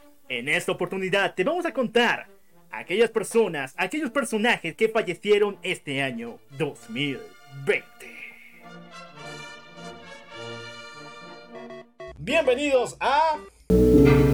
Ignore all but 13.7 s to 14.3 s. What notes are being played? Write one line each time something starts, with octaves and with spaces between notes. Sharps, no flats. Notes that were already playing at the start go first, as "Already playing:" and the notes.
Already playing: B1 A4
C#3